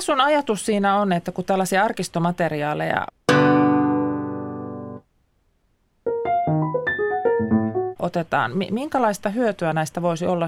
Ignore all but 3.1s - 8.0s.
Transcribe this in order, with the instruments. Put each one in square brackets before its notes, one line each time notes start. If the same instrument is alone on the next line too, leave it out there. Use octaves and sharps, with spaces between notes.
[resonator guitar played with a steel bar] G2 B2 D3 B3 D4
[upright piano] A#4
F5
D#3
B5
B4
A6
G#4
F#5
A#4
A2
A2
F#4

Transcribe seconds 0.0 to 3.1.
sun ajatus siinä on, että kun tällaisia arkistomateriaaleja